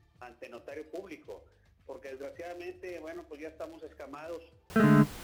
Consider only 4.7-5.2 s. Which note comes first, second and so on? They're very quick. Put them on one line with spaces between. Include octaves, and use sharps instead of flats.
A3 G#3 D3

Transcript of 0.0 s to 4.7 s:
ante notario público, porque desgraciadamente, bueno, pues ya estamos escamados,